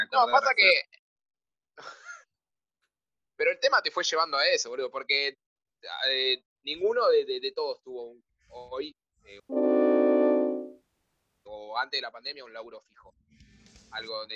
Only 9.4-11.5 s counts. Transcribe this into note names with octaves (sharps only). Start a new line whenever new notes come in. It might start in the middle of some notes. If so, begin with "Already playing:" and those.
C4 D4 D#4 F#4 A4 D5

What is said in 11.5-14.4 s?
o antes de la pandemia un laburo fijo. Algo donde